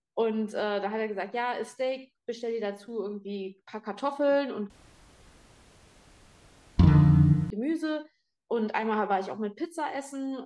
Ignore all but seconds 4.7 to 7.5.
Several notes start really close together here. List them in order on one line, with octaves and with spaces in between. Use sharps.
F2 D#3 D3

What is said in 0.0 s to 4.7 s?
Und äh, da hat er gesagt, ja, Steak, bestell dir dazu irgendwie paar Kartoffeln und